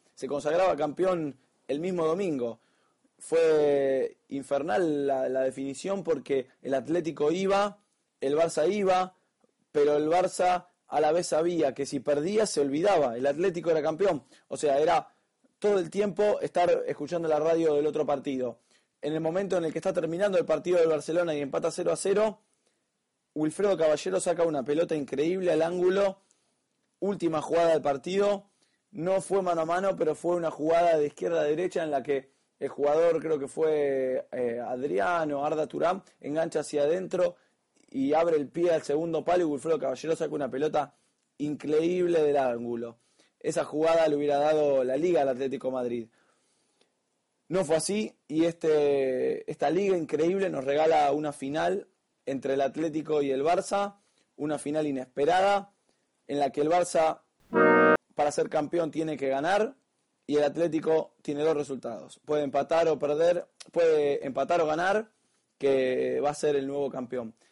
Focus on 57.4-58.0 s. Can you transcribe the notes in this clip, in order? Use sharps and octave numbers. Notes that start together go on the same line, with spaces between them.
B2 F#3 A#3 D#4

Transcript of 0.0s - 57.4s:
se consagraba campeón el mismo domingo. Fue infernal la definición porque el Atlético iba, el Barça iba, pero el Barça a la vez sabía que si perdía se olvidaba, el Atlético era campeón. O sea, era todo el tiempo estar escuchando la radio del otro partido. En el momento en el que está terminando el partido del Barcelona y empata 0 a 0, Wilfredo Caballero saca una pelota increíble al ángulo, última jugada del partido, no fue mano a mano, pero fue una jugada de izquierda a derecha en la que el jugador, creo que fue eh, Adriano, Arda Turán, engancha hacia adentro y abre el pie al segundo palo y Wilfredo Caballero saca una pelota increíble del ángulo. Esa jugada le hubiera dado la liga al Atlético Madrid. No fue así y este, esta liga increíble nos regala una final entre el Atlético y el Barça, una final inesperada en la que el Barça